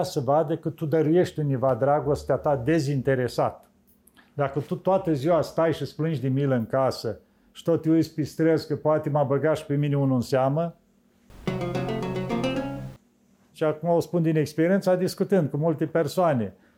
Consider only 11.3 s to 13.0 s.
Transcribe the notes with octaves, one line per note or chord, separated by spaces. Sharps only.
C2 F#3
F3
C3 F3 F#3
A3
C2 F#3
F#3
C3 F3 A#3
C4
C2 C#4